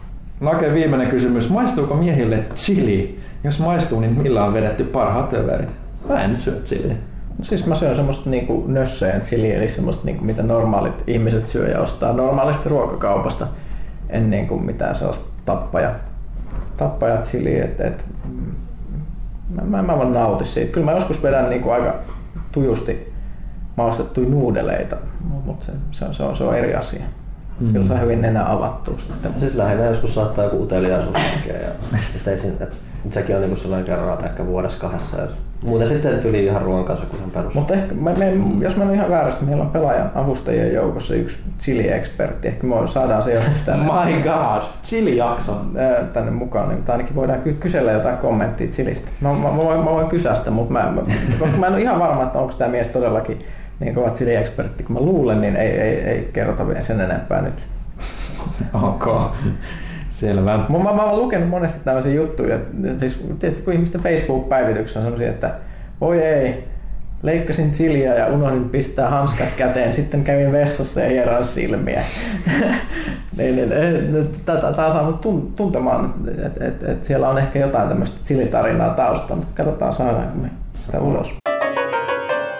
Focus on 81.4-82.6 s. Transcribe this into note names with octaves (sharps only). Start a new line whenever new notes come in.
D5 E5
C#5 D#5
B4 C#5
A#4 C5
B4 C#5
C5 D5